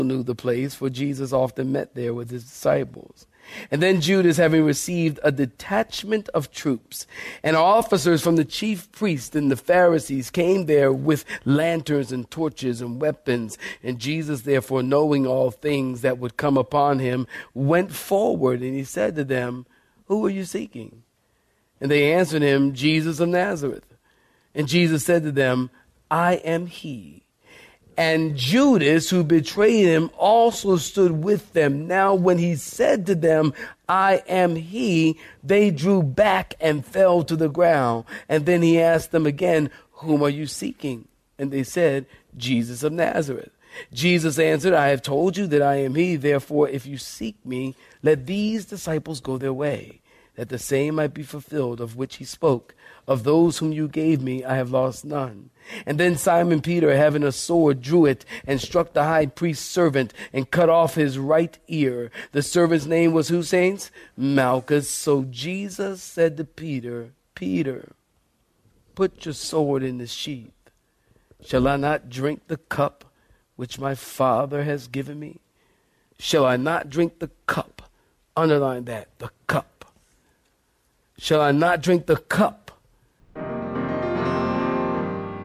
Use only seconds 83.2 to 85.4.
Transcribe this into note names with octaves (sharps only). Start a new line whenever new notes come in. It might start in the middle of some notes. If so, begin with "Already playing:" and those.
F2 C3 D#3 D#4
A#3
G3
F2 C3 D#3 C4
D#4
F4
F2 C3 D#3 D#4
C4
A#3
G3
F2 C3 D#3
G2 D#3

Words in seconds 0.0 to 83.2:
knew the place, for Jesus often met there with his disciples. And then Judas, having received a detachment of troops and officers from the chief priests and the Pharisees, came there with lanterns and torches and weapons. And Jesus, therefore, knowing all things that would come upon him, went forward and he said to them, Who are you seeking? And they answered him, Jesus of Nazareth. And Jesus said to them, I am he. And Judas, who betrayed him, also stood with them. Now, when he said to them, I am he, they drew back and fell to the ground. And then he asked them again, Whom are you seeking? And they said, Jesus of Nazareth. Jesus answered, I have told you that I am he. Therefore, if you seek me, let these disciples go their way, that the same might be fulfilled of which he spoke. Of those whom you gave me, I have lost none. And then Simon Peter, having a sword, drew it and struck the high priest's servant and cut off his right ear. The servant's name was who, saints? Malchus. So Jesus said to Peter, Peter, put your sword in the sheath. Shall I not drink the cup which my Father has given me? Shall I not drink the cup? Underline that, the cup. Shall I not drink the cup